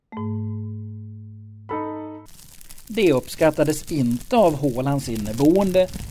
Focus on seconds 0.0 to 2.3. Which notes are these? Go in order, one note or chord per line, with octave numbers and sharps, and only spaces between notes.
G#2 A3
D#4 A4 B5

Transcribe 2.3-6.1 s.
Det uppskattades inte av Hålands inneboende